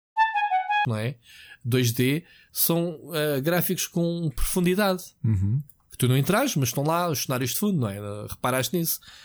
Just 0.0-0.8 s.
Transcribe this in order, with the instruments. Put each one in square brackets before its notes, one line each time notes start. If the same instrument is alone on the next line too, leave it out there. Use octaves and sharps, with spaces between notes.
[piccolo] A5
G#5
F#5
G#5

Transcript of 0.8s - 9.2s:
não é? 2D, são uh, gráficos com profundidade. Uhum tu não entras, mas estão lá os cenários de fundo, não é? Reparaste nisso?